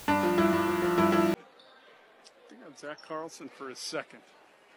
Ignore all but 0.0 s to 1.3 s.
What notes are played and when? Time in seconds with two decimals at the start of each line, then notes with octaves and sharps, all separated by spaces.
0.08 G2 D4
0.23 F3
0.38 G2 E4
0.52 G2
0.67 F3
0.82 F3
0.98 G2 E4
1.12 F3 E4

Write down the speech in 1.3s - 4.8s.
I think that's Zach Carlson for his second.